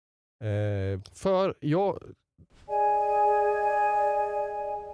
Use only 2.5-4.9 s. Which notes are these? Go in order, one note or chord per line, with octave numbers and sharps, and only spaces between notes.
G#4 D5 D#5 G#5